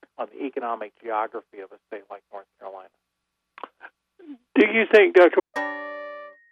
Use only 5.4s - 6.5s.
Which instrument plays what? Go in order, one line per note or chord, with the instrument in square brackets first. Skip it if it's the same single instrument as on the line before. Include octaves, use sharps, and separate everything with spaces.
[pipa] G3 D4 C#5 [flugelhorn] D5 [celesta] A#6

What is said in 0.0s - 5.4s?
on the economic geography of a state like North Carolina. Do you think, Dr.